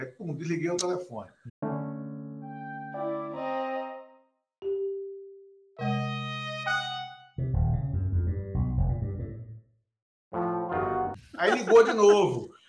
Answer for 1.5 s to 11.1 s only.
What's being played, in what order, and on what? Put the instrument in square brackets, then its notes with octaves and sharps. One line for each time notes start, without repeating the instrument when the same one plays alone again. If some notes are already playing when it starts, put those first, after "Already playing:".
[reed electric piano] D3 A3 C#4
[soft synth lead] G5
[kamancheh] E4 [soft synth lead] D5
[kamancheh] C4 D#5 [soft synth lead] A#5
[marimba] G4
[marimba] C3 G#3 [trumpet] D#5
[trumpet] F#5 [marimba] G5 D#6 F#6
[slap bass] C3
D#1
C#3
F#2
F2
G2
B1
F1
A#2
G2
A2
[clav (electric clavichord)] A2 [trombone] F3
[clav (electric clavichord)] G1 D#3 F4 [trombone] F#4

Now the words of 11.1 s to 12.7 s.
Aí ligou de novo.